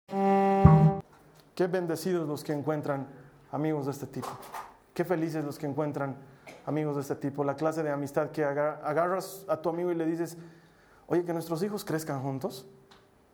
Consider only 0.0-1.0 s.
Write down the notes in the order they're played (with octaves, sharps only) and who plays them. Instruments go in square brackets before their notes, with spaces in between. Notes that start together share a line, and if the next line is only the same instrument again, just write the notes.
[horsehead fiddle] G3
[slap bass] D#3 E3 G#3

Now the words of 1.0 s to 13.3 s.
Qué bendecidos los que encuentran amigos de este tipo. Qué felices los que encuentran amigos de este tipo. La clase de amistad que agarras a tu amigo y le dices, oye, que nuestros hijos crezcan juntos.